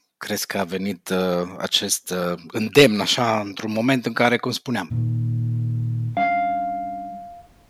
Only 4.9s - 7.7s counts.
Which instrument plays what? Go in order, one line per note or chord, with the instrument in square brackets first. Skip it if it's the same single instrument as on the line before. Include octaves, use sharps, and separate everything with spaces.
[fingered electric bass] A#2 D#3
[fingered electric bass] G3 C#4 D4 [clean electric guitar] F5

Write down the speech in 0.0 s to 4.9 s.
crezi că a venit uh, acest uh, îndemn așa într-un moment în care, cum spuneam,